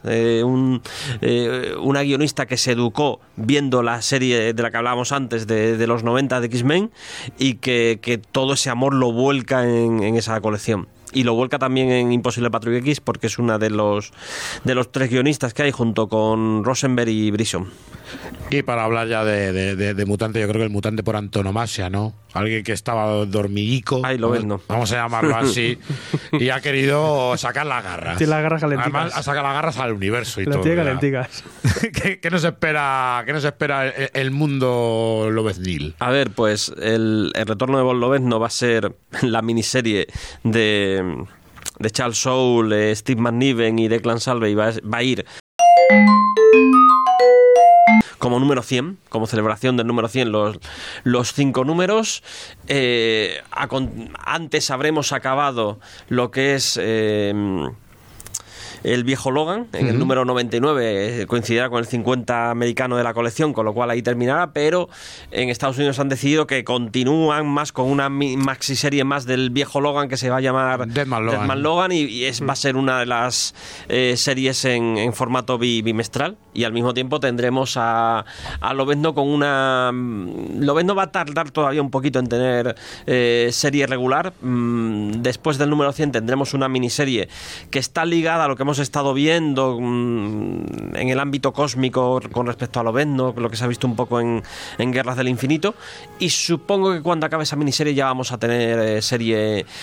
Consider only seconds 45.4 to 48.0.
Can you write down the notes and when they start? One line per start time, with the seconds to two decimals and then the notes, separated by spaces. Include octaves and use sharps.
45.59 F5
45.77 C5
45.90 G#3
46.07 C6
46.37 A4
46.53 C4
46.73 D#6
46.89 C6
47.07 F#5
47.20 B4
47.56 F5
47.87 A3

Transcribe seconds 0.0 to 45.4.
Eh, eh, una guionista que se educó viendo la serie de la que hablábamos antes de, los 90 de X-Men y que, todo ese amor lo vuelca en, en esa colección. Y lo vuelca también en Imposible Patrulla X porque es una de los de los tres guionistas que hay junto con Rosenberg y Brisson. Y para hablar ya de, de- de- de mutante, yo creo que el mutante por antonomasia, ¿no? Alguien que estaba dormiguico. Ahí lo ves, ¿no? Vamos a llamarlo así. y ha querido sacar las garras. Tiene las garras calenticas. Además, ha sacado las garras al universo y Las todo. tiene calenticas. ¿Qué, qué nos espera, qué nos espera el, el mundo lobeznil? A ver, pues el, el retorno de Bon Lovett no va a ser la miniserie de, de Charles Soule, eh, Steve McNiven y Declan Salvey. Va, a- ir